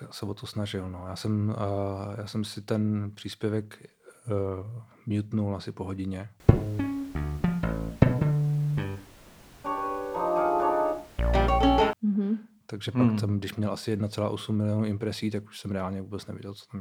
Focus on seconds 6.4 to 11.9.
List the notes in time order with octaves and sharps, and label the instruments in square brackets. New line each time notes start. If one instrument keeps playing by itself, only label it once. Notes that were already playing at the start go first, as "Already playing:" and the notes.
[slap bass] G#2
C#4
D2
F3
A1
B2
D3
G2
[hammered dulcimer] D4 G4 C#5 C#6
B4
F3 D4 D#4 A#5
G#4 A4 D5 F5
D4 D#4 C#5
[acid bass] A#1 [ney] D5
[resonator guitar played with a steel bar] A#2 G3
[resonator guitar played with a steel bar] C#5 [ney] G5
[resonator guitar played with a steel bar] C#4 A4
A2 G#3 A4